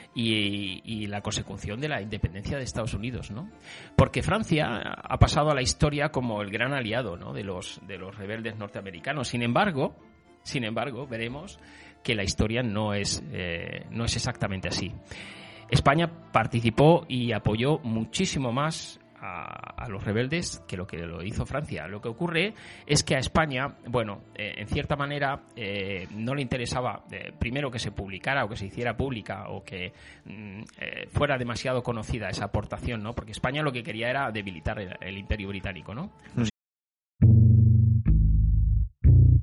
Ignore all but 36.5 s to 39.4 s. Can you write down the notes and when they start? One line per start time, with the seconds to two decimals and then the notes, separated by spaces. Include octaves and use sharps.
37.22 F#2 A#2 A3
38.05 D1 G#1
39.04 C2 F#2 B2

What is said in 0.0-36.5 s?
y, la consecución de la independencia de Estados Unidos, ¿no? Porque Francia ha pasado a la historia como el gran aliado, ¿no? De los, de los rebeldes norteamericanos. Sin embargo, sin embargo, veremos que la historia no es, eh, no es exactamente así. España participó y apoyó muchísimo más a, los rebeldes que lo que lo hizo Francia. Lo que ocurre es que a España, bueno, eh, en cierta manera eh, no le interesaba eh, primero que se publicara o que se hiciera pública o que mm, fuera demasiado conocida esa aportación, ¿no? Porque España lo que quería era debilitar el, Imperio Británico, ¿no? Nos